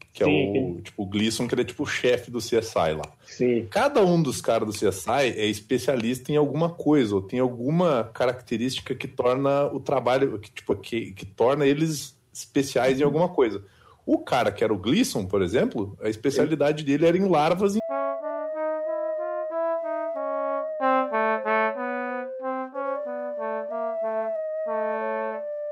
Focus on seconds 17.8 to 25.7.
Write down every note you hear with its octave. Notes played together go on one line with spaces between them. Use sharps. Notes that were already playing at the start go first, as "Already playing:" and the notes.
Already playing: E5
C#4
D4 D#5
E5
D#5
D#4
E4
F4
E4 E5
D#4
C#4 D#5
C4 D5
A3
C5
A3 C#5
B3
C5
C4
C#4 C5
C5
D5
B3
A3
A#3 E5
A3
D#5
A3
D5
C#5
D5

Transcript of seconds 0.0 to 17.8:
Que é Sim, o, tipo, o Gleason, que ele é tipo o chefe do CSI lá. Sim. Cada um dos caras do CSI é especialista em alguma coisa, ou tem alguma característica que torna o trabalho, que, tipo, que, que torna eles especiais em alguma coisa. O cara que era o Gleason, por exemplo, a especialidade dele era em larvas e